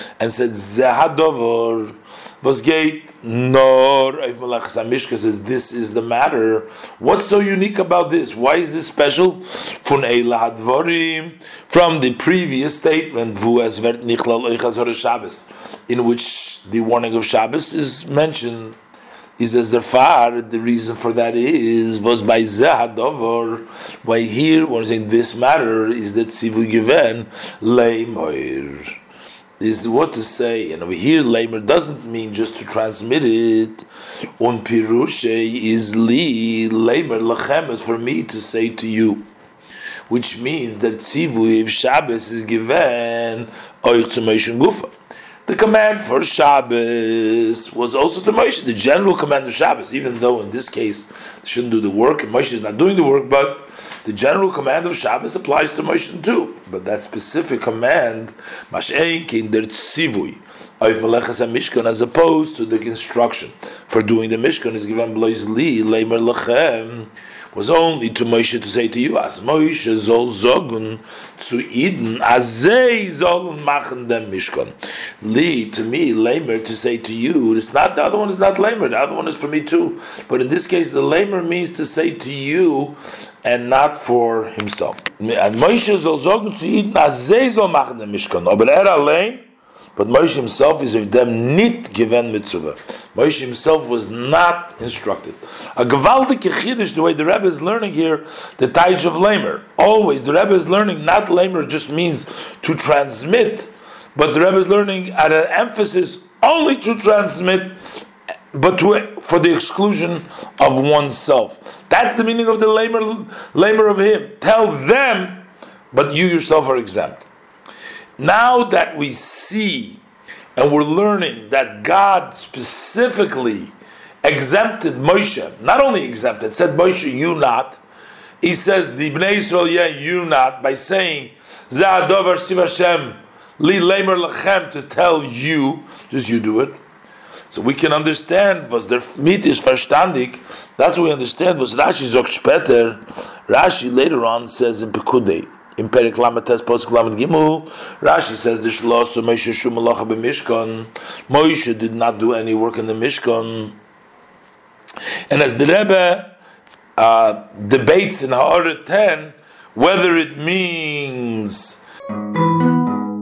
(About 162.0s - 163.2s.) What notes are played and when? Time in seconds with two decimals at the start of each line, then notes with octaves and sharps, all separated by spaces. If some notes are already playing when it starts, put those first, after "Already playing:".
Already playing: C#5
162.09 G#2
162.35 E3 B4
162.60 B3
162.87 G#2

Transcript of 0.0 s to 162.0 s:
and said Zehadovor was gate nor says this is the matter. What's so unique about this? Why is this special? From the previous statement, in which the warning of Shabbos is mentioned is as the the reason for that is was by Zahadover. Why here when saying this matter is that Sivu given Leimoir is what to say. And over here, lamer doesn't mean just to transmit it. On pirushe is li lamer lachem is for me to say to you, which means that tzivu if Shabbos is given oich gufa. The command for Shabbos was also to Moshe, the general command of Shabbos, even though in this case they shouldn't do the work, and Moshe is not doing the work, but the general command of Shabbos applies to Moshe too. But that specific command, Mashenk in der Tzivui, of Melechas Mishkan, as opposed to the instruction for doing the Mishkan, is given Blois Li, Leimer was only to Moshe to say to you, as Moshe soll sagen zu Eden, as they sollen machen dem Mishkan. Li, to me, lamer, to say to you, it's not, the other one is not lamer, the other one is for me too. But in this case, the lamer means to say to you and not for himself. and Moshe soll sagen zu ihnen, als sie soll machen den Mishkan, aber er allein, but Moshe himself is of them nicht given mitzvah. Moshe himself was not instructed. A gewaltige chiddush, the way the Rebbe is learning here, the Taij of Lamer. Always, the Rebbe is learning, not Lamer just means to transmit, but the Rebbe is learning at an emphasis only to transmit, but to, for the exclusion of oneself. That's the meaning of the lamer, lamer of him. Tell them, but you yourself are exempt. Now that we see and we're learning that God specifically exempted Moshe, not only exempted, said Moshe, you not. He says the Bnei Israel, yeah, you not, by saying, Za'adover Hashem, li lamer lachem, to tell you, just you do it. So we can understand was der mit is verstandig. That's what we understand was Rashi sagt später. Rashi later on says in Pekudei. In Perik Lamates Gimel, Rashi says the Shlos of Moshe Shum Malacha b'Mishkan. Moshe did not do any work in the Mishkan. And as the Rebbe uh, debates in Ha'aret 10 whether it means